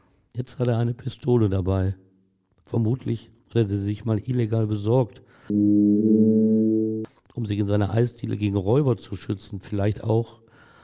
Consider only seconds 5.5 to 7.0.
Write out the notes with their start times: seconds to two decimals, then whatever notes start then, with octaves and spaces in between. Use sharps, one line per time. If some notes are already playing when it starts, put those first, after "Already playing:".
Already playing: G#2
5.99 A2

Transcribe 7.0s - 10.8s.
um sich in seiner Eisdiele gegen Räuber zu schützen, vielleicht auch